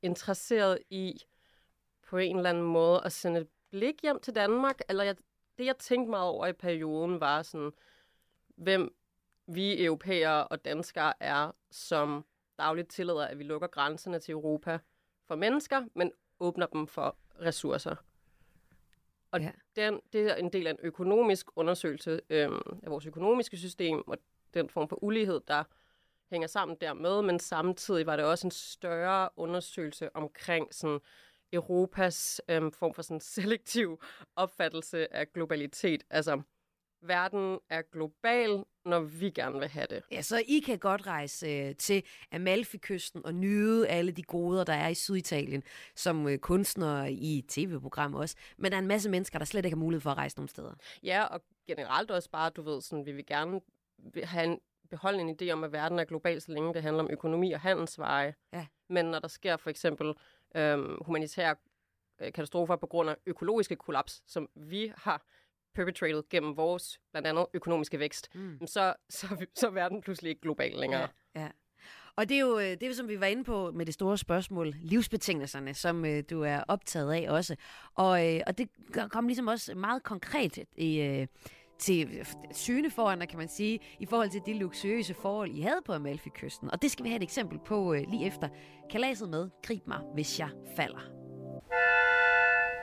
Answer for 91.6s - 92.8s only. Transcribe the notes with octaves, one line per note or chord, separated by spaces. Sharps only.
B4 F5 A5